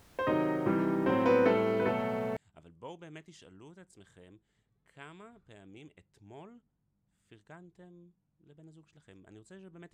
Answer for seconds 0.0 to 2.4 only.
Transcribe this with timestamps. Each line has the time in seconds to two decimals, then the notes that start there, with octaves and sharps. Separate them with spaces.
0.19 C5
0.27 C3 D#3 F#3 D#4 D#5
0.66 C3 E3 G3
1.06 A2 F#3 C4 C5
1.26 B3 B4
1.45 A2 G3 A3 A4
1.80 B4
1.85 B2 F#3 A3 A4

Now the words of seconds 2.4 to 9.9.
אבל בואו באמת תשאלו את עצמכם, כמה פעמים אתמול פרגנתם לבן הזוג שלכם? אני רוצה שבאמת